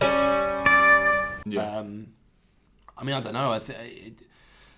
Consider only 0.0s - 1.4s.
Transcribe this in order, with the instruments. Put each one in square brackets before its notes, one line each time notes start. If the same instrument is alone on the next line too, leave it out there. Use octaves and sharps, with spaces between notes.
[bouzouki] G3 C#4
[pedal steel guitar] D5